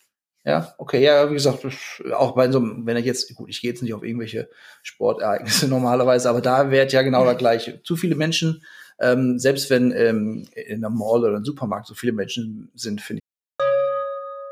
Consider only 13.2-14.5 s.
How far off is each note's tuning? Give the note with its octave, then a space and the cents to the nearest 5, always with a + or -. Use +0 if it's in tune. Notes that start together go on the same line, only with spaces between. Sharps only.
C#5 +0 D#6 +0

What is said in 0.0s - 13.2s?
Ja, okay, ja, wie gesagt, auch bei so einem, wenn ich jetzt, gut, ich gehe jetzt nicht auf irgendwelche Sportereignisse normalerweise, aber da wäre ja genau das Gleiche. Zu viele Menschen, ähm, selbst wenn ähm, in einem Mall oder einem Supermarkt so viele Menschen sind, finde